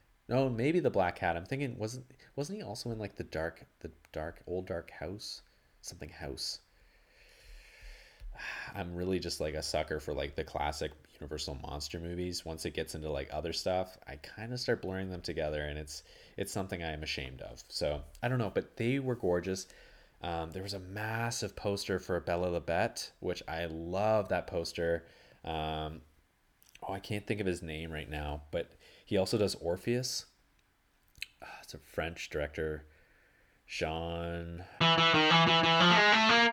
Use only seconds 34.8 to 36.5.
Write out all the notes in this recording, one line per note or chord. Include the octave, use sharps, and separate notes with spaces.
E3
E3
D#3
E3
E3
E3
F3
A3
G#3
A3
A#3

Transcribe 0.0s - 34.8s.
No, maybe the Black Cat. I'm thinking wasn't wasn't he also in like the dark the dark old dark house something house. I'm really just like a sucker for like the classic Universal monster movies. Once it gets into like other stuff, I kind of start blurring them together, and it's it's something I am ashamed of. So I don't know, but they were gorgeous. Um, there was a massive poster for Bela Lebet, which I love that poster. Um, oh, I can't think of his name right now, but he also does Orpheus. Uh, it's a French director, Jean.